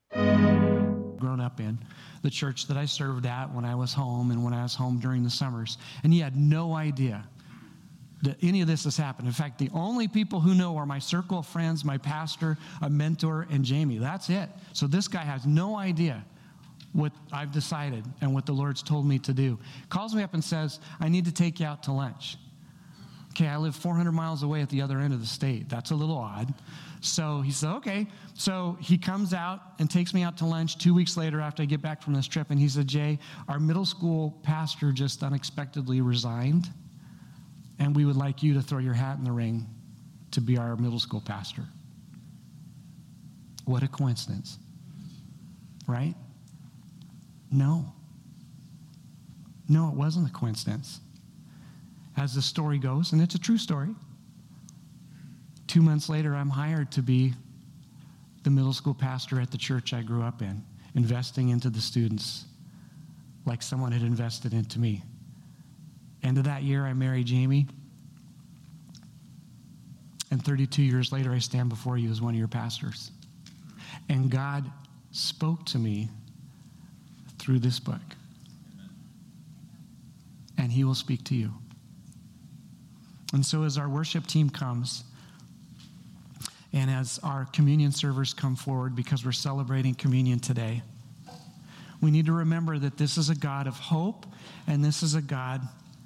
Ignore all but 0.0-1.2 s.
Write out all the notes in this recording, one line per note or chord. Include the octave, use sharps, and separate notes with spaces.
G2 E3 G#3 B3 D#5